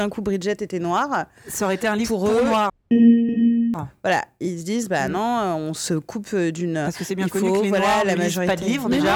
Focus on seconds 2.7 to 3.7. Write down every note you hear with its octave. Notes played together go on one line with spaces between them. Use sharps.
A#3
A#3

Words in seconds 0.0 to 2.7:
d'un coup Bridget était noire, ça aurait été un livre pour pour, eux,